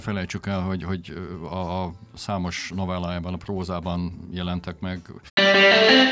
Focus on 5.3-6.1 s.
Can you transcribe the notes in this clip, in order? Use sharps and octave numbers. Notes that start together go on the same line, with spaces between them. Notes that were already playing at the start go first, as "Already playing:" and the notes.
G3
G3
A3
C4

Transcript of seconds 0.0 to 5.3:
felejtsük el, hogy, hogy a, a számos novellájában, a prózában jelentek meg